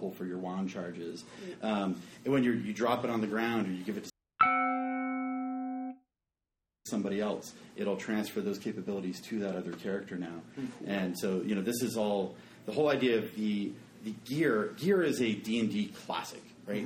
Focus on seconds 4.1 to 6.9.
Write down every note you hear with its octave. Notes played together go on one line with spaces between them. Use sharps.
C4 F#5 E6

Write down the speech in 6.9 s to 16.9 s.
somebody else, it'll transfer those capabilities to that other character now. Mm-hmm. And so, you know, this is all the whole idea of the the gear. Gear is a D and D classic, right?